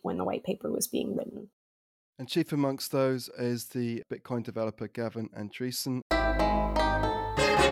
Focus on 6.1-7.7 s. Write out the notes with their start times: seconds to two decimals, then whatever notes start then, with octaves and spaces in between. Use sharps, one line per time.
6.11 G#1 E4 G4 E5
6.39 G#3 E4
6.76 D#4 G4
7.03 A4
7.37 C#2 C#3 G#4 C5
7.57 C3 F4 F#4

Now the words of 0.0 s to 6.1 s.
when the white paper was being written. And chief amongst those is the Bitcoin developer Gavin Andresen.